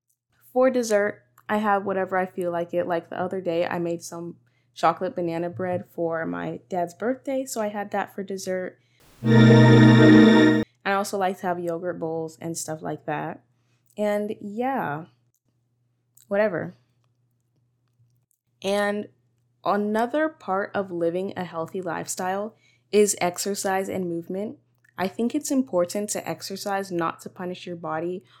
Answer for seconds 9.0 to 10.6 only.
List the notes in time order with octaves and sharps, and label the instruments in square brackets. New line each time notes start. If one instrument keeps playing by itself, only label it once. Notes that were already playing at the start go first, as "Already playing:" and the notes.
[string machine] B2 A3 D#4 A#4 A6 A#6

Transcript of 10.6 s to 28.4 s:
And I also like to have yogurt bowls and stuff like that. And yeah, whatever. And another part of living a healthy lifestyle is exercise and movement. I think it's important to exercise not to punish your body